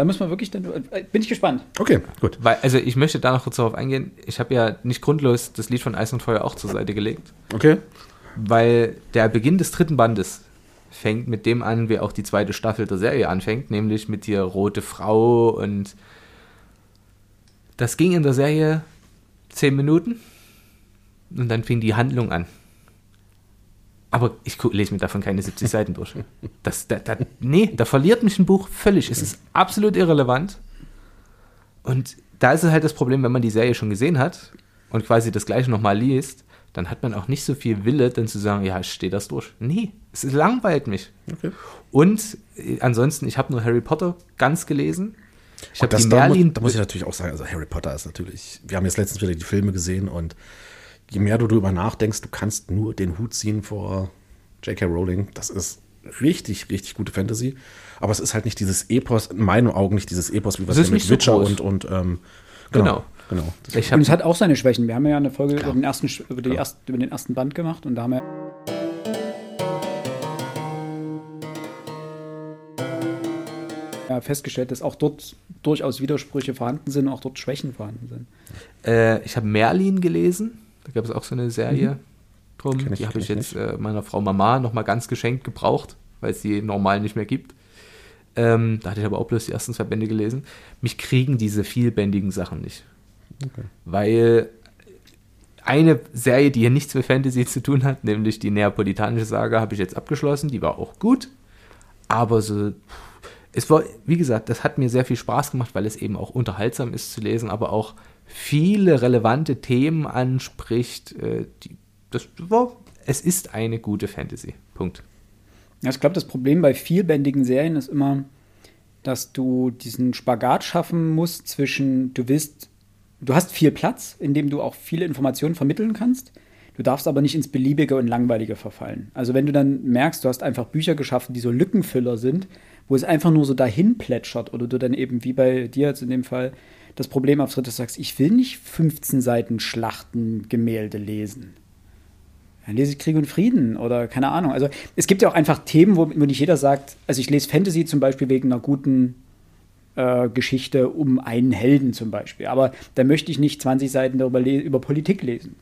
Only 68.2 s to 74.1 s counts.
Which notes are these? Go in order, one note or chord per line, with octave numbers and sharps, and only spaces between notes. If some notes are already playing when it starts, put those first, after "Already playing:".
Already playing: D#3 F#3
E3 G3
A3
G3 B3
D#3 F#3
G3 B3
C3
D#3
C3
D#3
D#3
D#3
C3
D#3
C3 E3
C3 E3
D#3
D#3
D#3
C3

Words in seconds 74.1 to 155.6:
ja festgestellt, dass auch dort durchaus Widersprüche vorhanden sind und auch dort Schwächen vorhanden sind. äh, ich habe Merlin gelesen. Da gab es auch so eine Serie drum. Kenn ich- die habe ich jetzt äh, meiner Frau Mama nochmal ganz geschenkt gebraucht, weil es die normal nicht mehr gibt. Ähm, da hatte ich aber auch bloß die ersten zwei Bände gelesen. Mich kriegen diese vielbändigen Sachen nicht. Weil eine Serie, die hier nichts mit Fantasy zu tun hat, nämlich die Neapolitanische Saga, habe ich jetzt abgeschlossen. Die war auch gut. Aber so, es war, wie gesagt, das hat mir sehr viel Spaß gemacht, weil es eben auch unterhaltsam ist zu lesen, aber auch viele relevante Themen anspricht. Äh, die, das war, es ist eine gute Fantasy. Punkt. Ja, ich glaube, das Problem bei vielbändigen Serien ist immer, dass du diesen Spagat schaffen musst zwischen, du willst, du hast viel Platz, in dem du auch viele Informationen vermitteln kannst. Du darfst aber nicht ins Beliebige und Langweilige verfallen. Also wenn du dann merkst, du hast einfach Bücher geschaffen, die so Lückenfüller sind, wo es einfach nur so dahin plätschert oder du dann eben wie bei dir jetzt in dem Fall das Problem auftritt, dass du sagst, ich will nicht 15 Seiten Schlachtengemälde lesen. Dann lese ich Krieg und Frieden oder keine Ahnung. Also es gibt ja auch einfach Themen, wo, wo nicht jeder sagt, also ich lese Fantasy zum Beispiel wegen einer guten äh, Geschichte um einen Helden zum Beispiel. Aber da möchte ich nicht 20 Seiten darüber über Politik lesen.